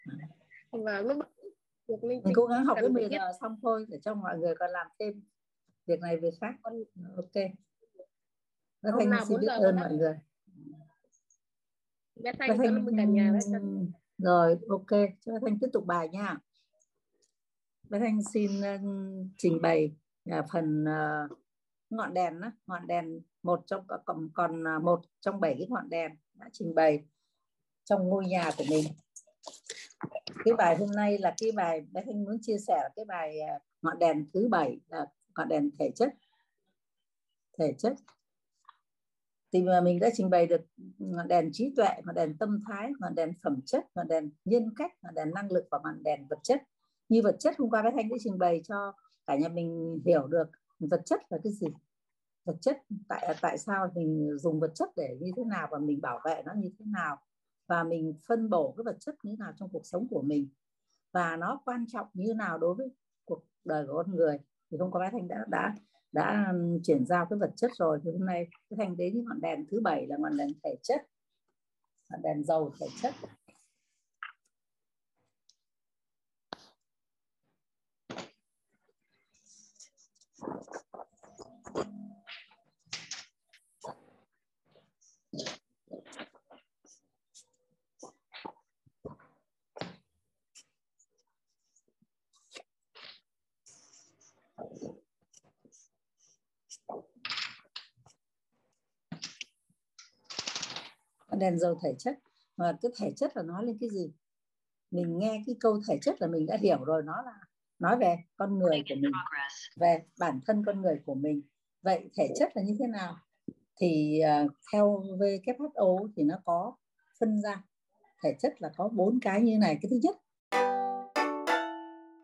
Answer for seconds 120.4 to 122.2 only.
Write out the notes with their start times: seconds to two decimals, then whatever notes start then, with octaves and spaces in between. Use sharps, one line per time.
120.52 G3 B3 G4
121.16 D4 F#4 A4
121.47 E4 F5 F#5 A5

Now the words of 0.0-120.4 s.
Và nó việc mình cố gắng học đến 10 giờ xong thôi để cho mọi người còn làm thêm việc này việc khác. Ok. Nó thành xin biết ơn mọi người. Bé thanh, thanh cả nhà đấy rồi ok. Cho thanh tiếp tục bài nha. Bé thanh xin uh, trình bày uh, phần uh, ngọn đèn đó, ngọn đèn một trong còn còn uh, một trong bảy cái ngọn đèn đã trình bày trong ngôi nhà của mình. Cái bài hôm nay là cái bài bé thanh muốn chia sẻ là cái bài uh, ngọn đèn thứ bảy là ngọn đèn thể chất. Thể chất thì mà mình đã trình bày được ừ, ngọn đèn trí tuệ, ngọn đèn tâm thái, ngọn đèn phẩm chất, ngọn đèn nhân cách, ngọn đèn năng lực và ngọn đèn vật chất. Như vật chất hôm qua bé thanh đã trình bày cho cả nhà mình hiểu được vật chất là cái gì. Vật chất tại à, tại sao mình dùng vật chất để như thế nào và mình bảo vệ nó như thế nào. Và mình phân bổ cái vật chất như thế nào trong cuộc sống của mình. Và nó quan trọng như thế nào đối với cuộc đời của con người. Thì hôm qua bé thanh đã đã đã chuyển giao cái vật chất rồi thì hôm nay cái thành đến ngọn đèn thứ bảy là ngọn đèn thể chất. Ngọn đèn dầu thể chất. ngọn đèn giàu thể chất. Mà cái thể chất là nói lên cái gì? Mình nghe cái câu thể chất là mình đã hiểu rồi nó là nói về con người của mình về bản thân con người của mình. Vậy thể chất là như thế nào? Thì uh, theo WHO thì nó có phân ra. Thể chất là có bốn cái như này. Cái thứ nhất